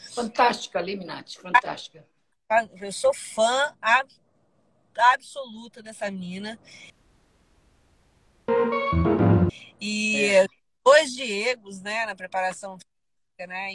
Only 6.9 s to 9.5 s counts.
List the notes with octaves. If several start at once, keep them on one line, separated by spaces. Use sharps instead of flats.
A#3 A#4 C5
C#5 C#6
E2
G#3 A#3 E4 F4
G#2 F3 G3 B3 D4 F4
F#2 F3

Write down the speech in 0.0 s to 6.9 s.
Fantástica, Leminati, fantástica. Eu sou fã absoluta dessa menina.